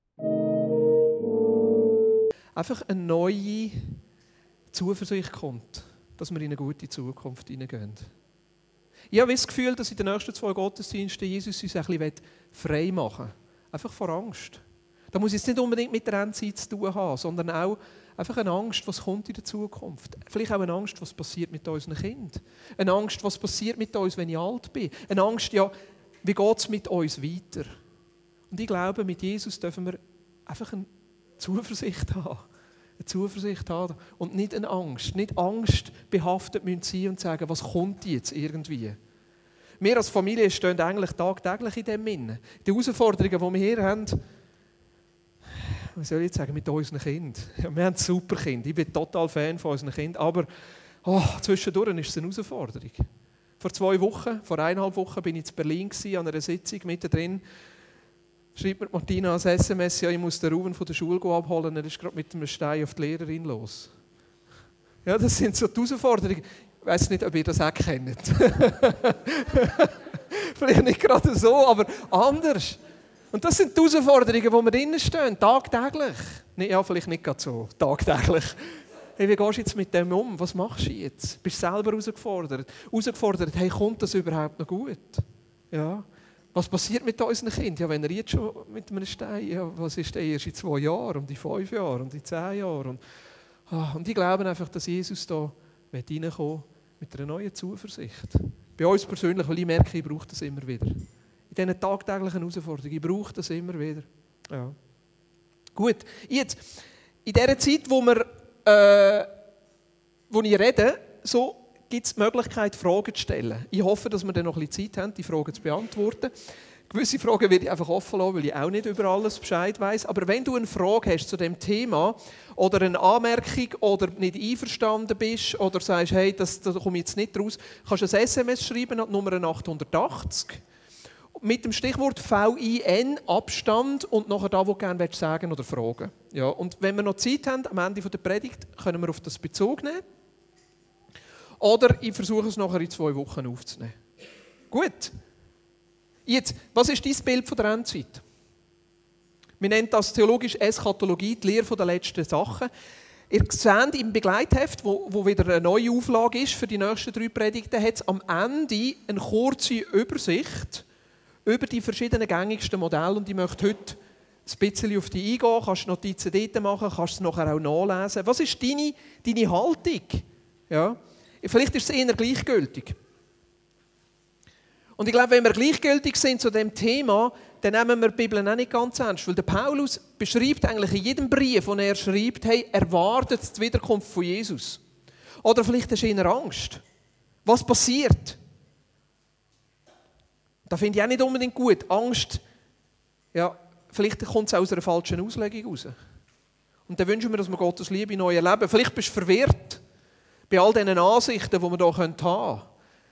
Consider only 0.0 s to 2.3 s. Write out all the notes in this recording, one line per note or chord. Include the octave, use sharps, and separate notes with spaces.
C3 D#3 A3 D#4 D#5
A#4
A2 G3 A#3 D4 A4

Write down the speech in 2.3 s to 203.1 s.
einfach eine neue Zuversicht kommt, dass wir in eine gute Zukunft hineingehen. Ich habe das Gefühl, dass in den nächsten zwei Gottesdiensten Jesus uns ein bisschen frei machen will. Einfach vor Angst. Da muss es nicht unbedingt mit der Endzeit zu tun haben, sondern auch einfach eine Angst, was kommt in der Zukunft. Vielleicht auch eine Angst, was passiert mit unseren Kindern. Eine Angst, was passiert mit uns, wenn ich alt bin. Eine Angst, ja, wie geht es mit uns weiter? Und ich glaube, mit Jesus dürfen wir einfach eine Zuversicht haben. Eine Zuversicht haben und nicht eine Angst. Nicht Angst behaftet müssen sein und sagen, was kommt jetzt irgendwie. Wir als Familie stehen eigentlich tagtäglich in dem Innen. Die Herausforderungen, die wir hier haben, was soll ich jetzt sagen, mit unseren Kindern. Wir haben super Kinder. Ich bin total Fan von unseren Kindern, aber oh, zwischendurch ist es eine Herausforderung. Vor zwei Wochen, vor eineinhalb Wochen, bin ich in Berlin an einer Sitzung mittendrin schreibt mir Martina als SMS, ja, ich muss den Ruben von der Schule abholen, er ist gerade mit einem Stein auf die Lehrerin los. Ja, das sind so die Herausforderungen. Ich weiß nicht, ob ihr das auch kennt. Vielleicht nicht gerade so, aber anders. Und das sind die Herausforderungen, wo wir drinnen stehen, tagtäglich. Ja, vielleicht nicht gerade so, tagtäglich. Hey, wie gehst du jetzt mit dem um? Was machst du jetzt? Bist du selber herausgefordert? Herausgefordert, hey, kommt das überhaupt noch gut? Ja. Was passiert mit unseren Kindern? Ja, wenn er jetzt schon mit einem Stein, ja, was ist der erst in zwei Jahren und in fünf Jahren und in zehn Jahren? Und, ah, und ich glaube einfach, dass Jesus da reinkommt mit einer neuen Zuversicht. Bei uns persönlich, weil ich merke, ich brauche das immer wieder. In diesen tagtäglichen Herausforderungen, ich brauche das immer wieder. Ja. Gut, jetzt, in dieser Zeit, wo, wir, äh, wo ich rede, so gibt es die Möglichkeit, Fragen zu stellen. Ich hoffe, dass wir dann noch ein bisschen Zeit haben, die Fragen zu beantworten. Gewisse Fragen werde ich einfach offen lassen, weil ich auch nicht über alles Bescheid weiß. Aber wenn du eine Frage hast zu dem Thema oder eine Anmerkung oder nicht einverstanden bist oder sagst, hey, das, da komme ich jetzt nicht raus, kannst du ein SMS schreiben an Nummer 880 mit dem Stichwort VIN, Abstand und nachher da, wo du gerne sagen oder fragen ja, Und wenn wir noch Zeit haben, am Ende der Predigt, können wir auf das Bezug nehmen. Oder ich versuche es nachher in zwei Wochen aufzunehmen. Gut. Jetzt, was ist dein Bild von der Endzeit? Wir nennen das theologisch Eschatologie, die Lehre der letzten Sachen. Ihr seht im Begleitheft, wo, wo, wieder eine neue Auflage ist für die nächsten drei Predigten, hat es am Ende eine kurze Übersicht über die verschiedenen gängigsten Modelle. Und ich möchte heute ein bisschen auf die eingehen. Kannst Notizen dort machen, kannst es nachher auch nachlesen. Was ist deine, deine Haltung? Ja. Vielleicht ist es eher gleichgültig. Und ich glaube, wenn wir gleichgültig sind zu dem Thema, dann nehmen wir die Bibel auch nicht ganz ernst. Weil der Paulus beschreibt eigentlich in jedem Brief, den er schreibt, hey, erwartet die Wiederkunft von Jesus. Oder vielleicht du eher Angst. Was passiert? Da finde ich auch nicht unbedingt gut. Angst, ja, vielleicht kommt es aus einer falschen Auslegung raus. Und dann wünschen wir, dass wir Gottes Liebe neu erleben. Vielleicht bist du verwirrt bei all diesen Ansichten, die wir hier haben können.